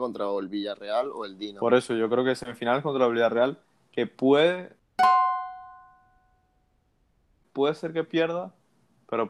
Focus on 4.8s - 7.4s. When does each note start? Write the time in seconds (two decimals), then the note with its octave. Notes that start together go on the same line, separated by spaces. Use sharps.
4.99 F#5 C6